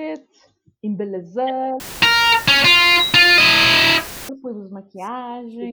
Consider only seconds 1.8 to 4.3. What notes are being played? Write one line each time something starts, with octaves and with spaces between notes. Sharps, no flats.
A#4
C#4
F4
F4
E4 D#5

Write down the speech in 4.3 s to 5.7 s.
depois maquiagem,